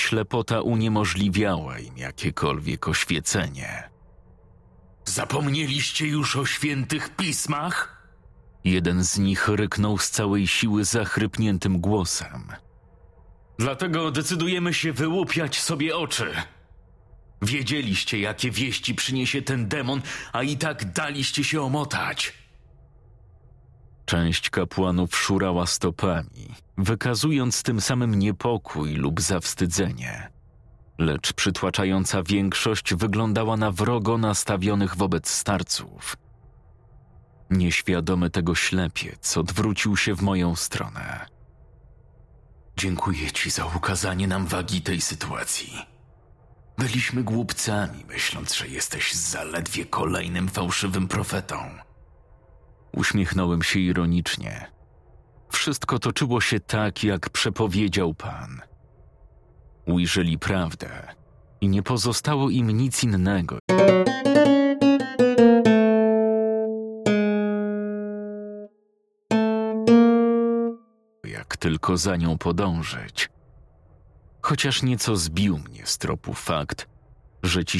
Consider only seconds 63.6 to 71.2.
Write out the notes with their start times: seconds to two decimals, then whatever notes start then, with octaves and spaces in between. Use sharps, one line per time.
63.69 F#3
63.78 G3
63.88 F#3
64.06 C4
64.25 C#4
64.35 D4
64.45 C#4
64.81 C#4
65.00 C4
65.19 B3
65.38 A#3
65.65 A3
67.06 G#3
69.31 A3
69.87 A#3